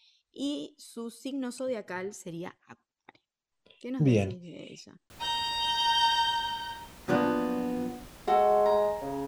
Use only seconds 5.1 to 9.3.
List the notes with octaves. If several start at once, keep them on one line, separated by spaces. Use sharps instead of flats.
A#5 G6
A#2 F3 F#3 B3 D4
G#3 F#4 A4
A#5
C#3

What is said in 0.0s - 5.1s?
y su signo zodiacal sería Acuario. ¿Qué nos Bien. de ella?